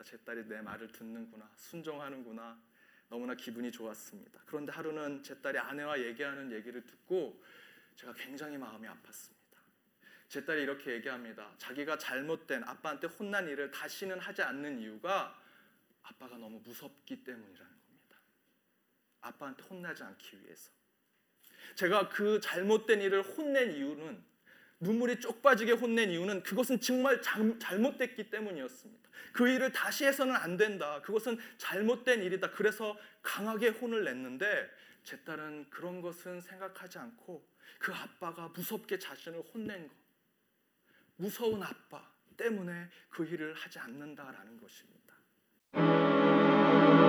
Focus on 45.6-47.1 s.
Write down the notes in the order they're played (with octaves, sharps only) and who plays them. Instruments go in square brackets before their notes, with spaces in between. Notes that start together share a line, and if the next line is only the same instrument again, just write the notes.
[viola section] E3 G#3 C#4 D4